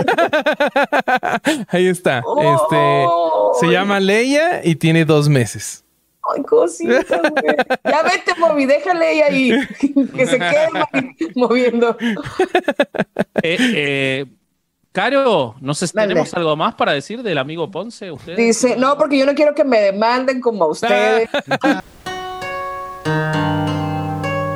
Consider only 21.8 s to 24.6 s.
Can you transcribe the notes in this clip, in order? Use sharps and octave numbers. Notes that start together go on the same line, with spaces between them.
F#4
C#5
D#3
G2
C4
C#5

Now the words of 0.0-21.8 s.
Ahí está. Oh. Este se llama Leia y tiene dos meses. Ay, cosita, güey. Ya vete, Bobby, déjale ahí, ahí. que se quede movi- moviendo. Eh, eh, Caro, no sé si Dale. tenemos algo más para decir del amigo Ponce. ¿Ustedes? Dice, no, porque yo no quiero que me demanden como a ustedes.